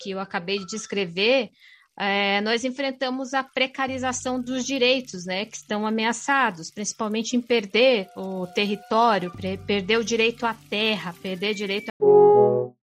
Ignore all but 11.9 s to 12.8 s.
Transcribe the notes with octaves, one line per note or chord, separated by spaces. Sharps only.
C#3 F#3 G#4
B2 G#3